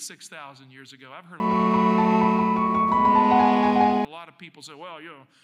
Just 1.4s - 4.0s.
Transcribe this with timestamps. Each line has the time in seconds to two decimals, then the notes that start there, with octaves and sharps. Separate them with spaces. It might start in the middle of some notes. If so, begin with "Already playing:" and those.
Already playing: F#3 A3 B5 C#6
1.51 C#6
1.74 B5
1.98 A5
2.21 B5
2.39 B5
2.56 C#6
2.74 C#6
2.92 G#3 B3 B5
3.05 B5
3.15 A5
3.31 F#5
3.39 G#5
3.63 G#5
3.75 F#5
3.80 G#5